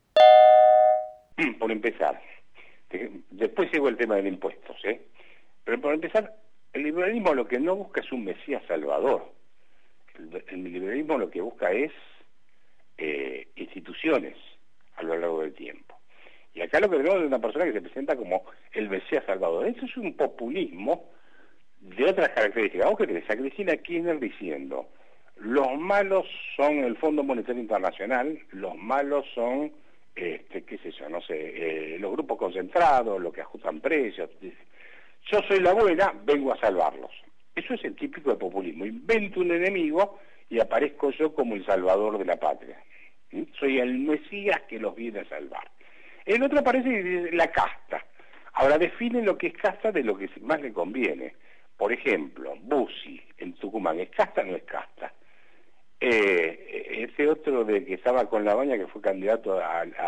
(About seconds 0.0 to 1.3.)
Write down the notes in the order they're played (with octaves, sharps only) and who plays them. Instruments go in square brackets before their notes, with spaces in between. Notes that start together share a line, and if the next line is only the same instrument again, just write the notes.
[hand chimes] D#5 F#5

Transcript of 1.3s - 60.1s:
por empezar, después llegó el tema del impuestos, ¿eh? Pero por empezar, el liberalismo lo que no busca es un Mesías salvador. El, liberalismo lo que busca es eh, instituciones a lo largo del tiempo. Y acá lo que tenemos es una persona que se presenta como el Mesías salvador. Eso es un populismo de otras características. Vamos que tenés a Cristina Kirchner diciendo, los malos son el Fondo Monetario Internacional, los malos son, este, qué sé yo, no sé, eh, los grupos concentrados, los que ajustan precios. Yo soy la buena, vengo a salvarlos. Eso es el típico de populismo. Invento un enemigo y aparezco yo como el salvador de la patria. Soy el Mesías que los viene a salvar. El otro aparece la casta. Ahora define lo que es casta de lo que más le conviene. Por ejemplo, Bussi en Tucumán, ¿es casta o no es casta? Eh, ese otro de que estaba con la baña que fue candidato a,